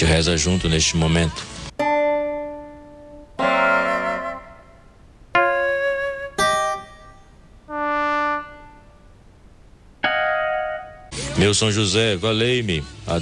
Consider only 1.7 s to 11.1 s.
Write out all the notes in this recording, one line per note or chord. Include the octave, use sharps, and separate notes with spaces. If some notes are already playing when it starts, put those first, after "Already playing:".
D4
F#3 A#3 C4 D5 E5 C6
F4 C#5
G4 D#5
D4
D#5 F5 F#5 G#5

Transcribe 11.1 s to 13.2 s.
Meu São José, valei-me,